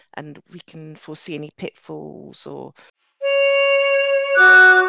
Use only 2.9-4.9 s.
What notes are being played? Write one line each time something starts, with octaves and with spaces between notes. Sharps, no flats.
C#5
F#4 D6 F#6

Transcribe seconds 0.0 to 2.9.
and we can foresee any pitfalls or